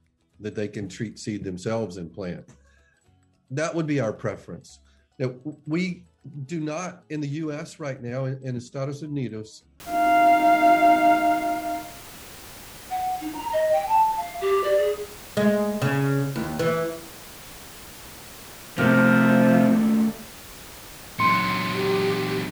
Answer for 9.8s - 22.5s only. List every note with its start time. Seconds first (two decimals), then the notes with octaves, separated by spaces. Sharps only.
9.90 D#4 F5
12.90 F#5
13.20 D#4
13.34 A#5
13.52 D#5
13.72 G5
13.88 A5
14.17 F5
14.40 G4
14.63 D5
14.77 G#4
15.37 G#3
15.82 C#3
16.36 D#2
16.59 E3
18.78 D#2 C3 F3 A3 A#4
21.19 A#2 F#3 C6 C#7
21.74 G4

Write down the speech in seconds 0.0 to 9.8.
that they can treat seed themselves and plant. That would be our preference. Now, we do not in the US right now, in Estados Unidos,